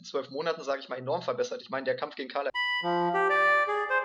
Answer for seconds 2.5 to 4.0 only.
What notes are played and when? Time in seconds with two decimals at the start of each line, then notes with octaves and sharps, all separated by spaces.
2.55 B5
2.83 F3
3.14 G4
3.30 D5
3.68 G#4
3.90 C5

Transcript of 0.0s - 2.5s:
zwölf Monaten, sage ich mal, enorm verbessert. Ich meine, der Kampf gegen Carla